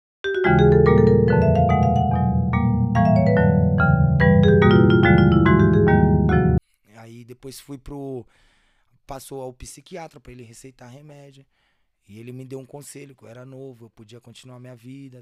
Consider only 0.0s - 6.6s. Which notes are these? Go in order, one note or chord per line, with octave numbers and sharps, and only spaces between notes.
G4
F#4
D#2 C#3 E3 G#3 F4
G#4
A4
A#2 G3 A#3 A#4
A4
A#4
F2 D3 F3 B4
E5
F5
B2 G#3 F#5
F5
F#5
E2 B2 F#3
A#2 G3 A#3
A2 E3 G3 A#3 F5
E5
C#5
B4
F2 D3 F#3
D#2 C#3 E3
G2 E3 G3 B4
G#4
G4
B2 G3 A#3 F#4
F4
E4
F4
D#2 D3 F3 G#3 F4
F4
E4
G#2 E3 G#3 F#4
G4
G#4
D#2 D#3 G3 A#3
D2 C3 F3 F#4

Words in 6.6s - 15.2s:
Aí depois fui pro. Passou ao psiquiatra pra ele receitar remédio. E ele me deu um conselho, que eu era novo, eu podia continuar minha vida